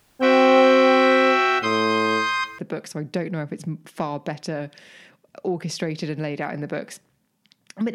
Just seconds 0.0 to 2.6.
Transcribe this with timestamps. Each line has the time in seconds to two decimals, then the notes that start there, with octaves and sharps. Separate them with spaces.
0.21 C4 F#4 E5 G5
1.63 A2 C6 D#6 G6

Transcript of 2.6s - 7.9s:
the book, so I don't don't know if it's far better orchestrated and laid out in the books. But